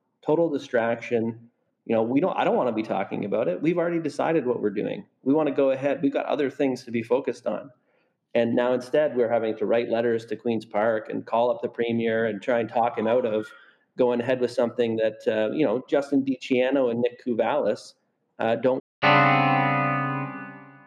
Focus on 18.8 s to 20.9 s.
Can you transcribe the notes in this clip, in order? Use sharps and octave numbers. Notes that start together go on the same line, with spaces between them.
C#3 G3 B3 C4 D4